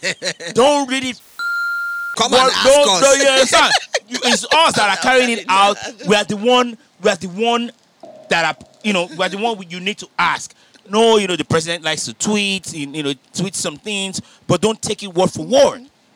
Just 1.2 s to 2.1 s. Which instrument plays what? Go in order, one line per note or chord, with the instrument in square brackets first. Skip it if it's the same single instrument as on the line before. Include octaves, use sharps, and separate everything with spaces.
[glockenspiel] F6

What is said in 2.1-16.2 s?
Come well, ask don't, us. You understand? It's us that are carrying it out. We are the one. We are the one that are. You know, we are the one you need to ask. No, you know, the president likes to tweet. You know, tweet some things, but don't take it word for word.